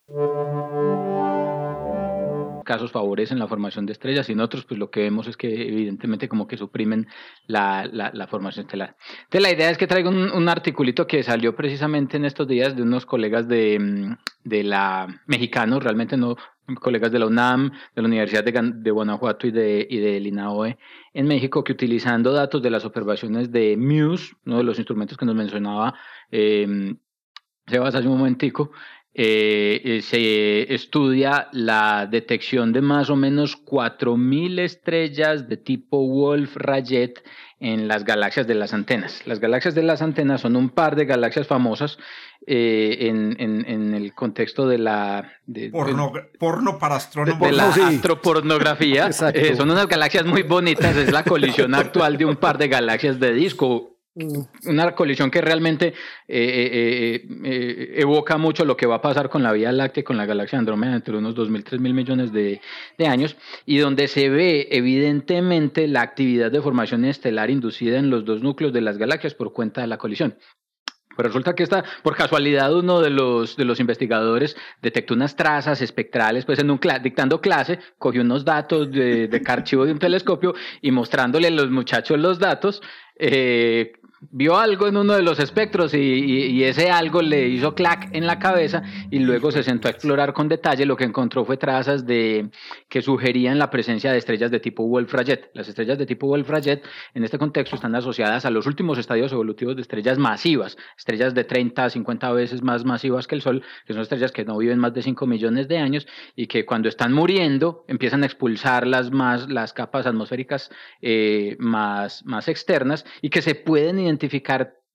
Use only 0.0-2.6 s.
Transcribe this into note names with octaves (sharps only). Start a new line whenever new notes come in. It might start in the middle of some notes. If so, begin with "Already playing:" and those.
D3
D3
D3
D3
G3
G3
D4
D3
D3
D2
G3
D2
D3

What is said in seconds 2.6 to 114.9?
casos favorecen la formación de estrellas y en otros pues lo que vemos es que evidentemente como que suprimen la, la, la formación estelar. La idea es que traigo un, un articulito que salió precisamente en estos días de unos colegas de, mm, de la mexicanos, realmente no colegas de la UNAM, de la Universidad de, de Guanajuato y de, y del INAOE en México, que utilizando datos de las observaciones de MUSE, uno de los instrumentos que nos mencionaba eh, Sebas hace un momentico, eh, eh, se estudia la detección de más o menos 4.000 estrellas de tipo Wolf-Rayet en las galaxias de las antenas. Las galaxias de las antenas son un par de galaxias famosas eh, en, en, en el contexto de la... de- Porno, porno para de, astrónomos. de la sí. astropornografía. Eh, son unas galaxias muy bonitas. Es la colisión actual de un par de galaxias de disco una colisión que realmente eh, eh, evoca mucho lo que va a pasar con la Vía Láctea y con la galaxia Andrómeda entre unos 2.000, 3.000 millones de, de, años, y donde se ve evidentemente la actividad de formación estelar inducida en los dos núcleos de las galaxias por cuenta de la colisión. Pero resulta que esta, por casualidad, uno de los, de los investigadores detectó unas trazas espectrales, pues en un dictando clase, cogió unos datos de, de archivo de un telescopio y mostrándole a los muchachos los datos, eh, vio algo en uno de los espectros y, ese algo le hizo clac en la cabeza y luego se sentó a explorar con detalle. Lo que encontró fue trazas de que sugerían la presencia de estrellas de tipo Wolf-Rayet. Las estrellas de tipo Wolf-Rayet en este contexto están asociadas a los últimos estadios evolutivos de estrellas masivas, estrellas de 30 a 50 veces más masivas que el Sol, que son estrellas que no viven más de 5 millones de años y que cuando están muriendo empiezan a expulsar las, más, las capas atmosféricas eh, más, más externas y que se pueden identificar identificar